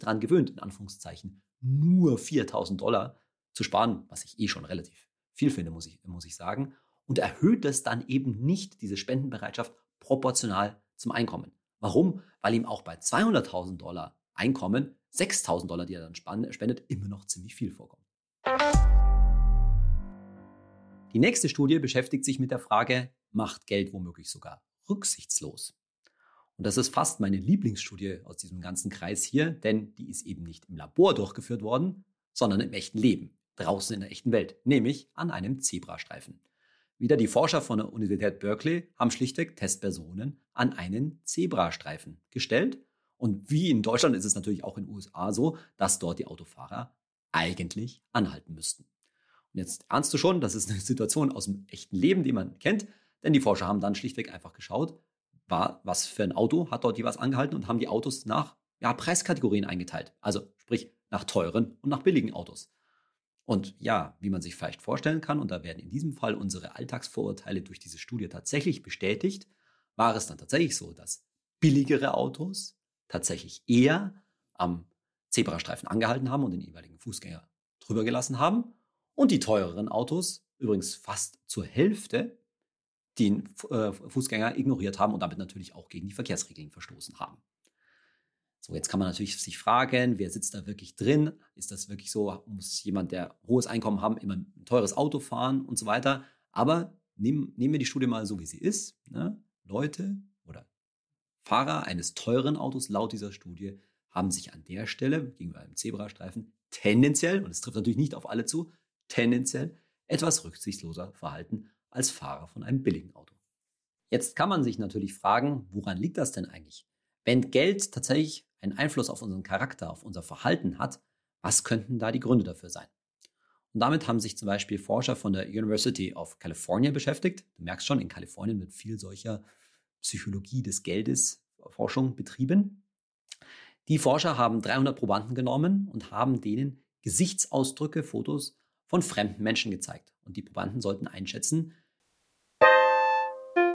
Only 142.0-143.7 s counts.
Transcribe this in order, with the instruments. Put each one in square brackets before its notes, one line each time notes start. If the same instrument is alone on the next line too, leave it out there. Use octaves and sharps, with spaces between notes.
[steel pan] C5 D#5 [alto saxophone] A5
[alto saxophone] F4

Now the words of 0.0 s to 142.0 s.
daran gewöhnt, in Anführungszeichen, nur 4.000 Dollar zu sparen, was ich eh schon relativ viel finde, muss ich, muss ich sagen, und erhöht das dann eben nicht, diese Spendenbereitschaft, proportional zum Einkommen. Warum? Weil ihm auch bei 200.000 Dollar Einkommen 6.000 Dollar, die er dann spendet, immer noch ziemlich viel vorkommt. Die nächste Studie beschäftigt sich mit der Frage, macht Geld womöglich sogar rücksichtslos? Und das ist fast meine Lieblingsstudie aus diesem ganzen Kreis hier, denn die ist eben nicht im Labor durchgeführt worden, sondern im echten Leben, draußen in der echten Welt, nämlich an einem Zebrastreifen. Wieder die Forscher von der Universität Berkeley haben schlichtweg Testpersonen an einen Zebrastreifen gestellt. Und wie in Deutschland ist es natürlich auch in den USA so, dass dort die Autofahrer eigentlich anhalten müssten. Und jetzt ahnst du schon, das ist eine Situation aus dem echten Leben, die man kennt, denn die Forscher haben dann schlichtweg einfach geschaut, war, was für ein Auto hat dort jeweils angehalten und haben die Autos nach ja, Preiskategorien eingeteilt. Also sprich nach teuren und nach billigen Autos. Und ja, wie man sich vielleicht vorstellen kann, und da werden in diesem Fall unsere Alltagsvorurteile durch diese Studie tatsächlich bestätigt, war es dann tatsächlich so, dass billigere Autos tatsächlich eher am Zebrastreifen angehalten haben und den jeweiligen Fußgänger drüber gelassen haben. Und die teureren Autos, übrigens fast zur Hälfte, den äh, Fußgänger ignoriert haben und damit natürlich auch gegen die Verkehrsregeln verstoßen haben. So, jetzt kann man natürlich sich fragen, wer sitzt da wirklich drin? Ist das wirklich so, muss jemand, der hohes Einkommen haben, immer ein teures Auto fahren und so weiter? Aber nehmen, nehmen wir die Studie mal so, wie sie ist. Ne? Leute oder Fahrer eines teuren Autos laut dieser Studie haben sich an der Stelle gegenüber einem Zebrastreifen tendenziell, und es trifft natürlich nicht auf alle zu, tendenziell etwas rücksichtsloser verhalten als Fahrer von einem billigen Auto. Jetzt kann man sich natürlich fragen, woran liegt das denn eigentlich? Wenn Geld tatsächlich einen Einfluss auf unseren Charakter, auf unser Verhalten hat, was könnten da die Gründe dafür sein? Und damit haben sich zum Beispiel Forscher von der University of California beschäftigt. Du merkst schon, in Kalifornien wird viel solcher Psychologie des Geldes Forschung betrieben. Die Forscher haben 300 Probanden genommen und haben denen Gesichtsausdrücke, Fotos von fremden Menschen gezeigt. Und die Probanden sollten einschätzen,